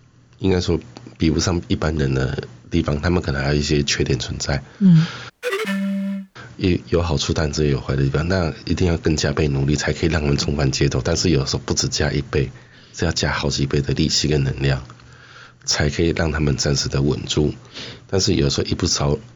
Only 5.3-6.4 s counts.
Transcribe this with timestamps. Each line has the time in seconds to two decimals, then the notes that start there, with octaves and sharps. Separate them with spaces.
5.43 B4
5.51 G4
5.58 A4
5.66 G3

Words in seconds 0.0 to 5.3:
应该说比不上一般人的地方，他们可能还有一些缺点存在，嗯